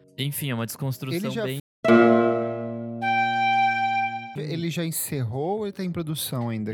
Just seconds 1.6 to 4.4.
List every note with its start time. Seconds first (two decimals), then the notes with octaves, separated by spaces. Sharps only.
1.84 A#2 E5
3.01 G5